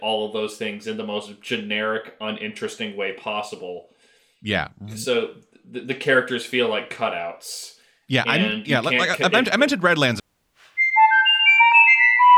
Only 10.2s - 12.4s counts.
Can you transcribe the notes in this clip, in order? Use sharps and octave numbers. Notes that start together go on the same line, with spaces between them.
C7
A5
G6
F7
D7
A#5
E7
C7
B6
B5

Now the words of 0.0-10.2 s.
all of those things in the most generic, uninteresting way possible. Yeah, So the, the characters feel like cutouts. yeah, I yeah. Like, like, I, I mentioned Redlands